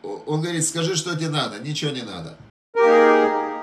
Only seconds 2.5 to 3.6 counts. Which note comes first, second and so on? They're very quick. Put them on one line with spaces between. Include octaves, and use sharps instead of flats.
A#4 G4 A#3 D#4 G#4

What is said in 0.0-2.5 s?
он говорит, скажи, что тебе надо. Ничего не надо.